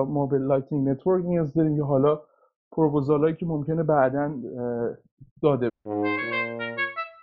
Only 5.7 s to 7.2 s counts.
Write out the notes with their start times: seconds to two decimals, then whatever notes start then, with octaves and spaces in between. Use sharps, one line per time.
5.86 G#2
6.04 C5
6.18 A#2 C#5
6.32 C5
6.59 A#4
6.78 C#5
6.97 E5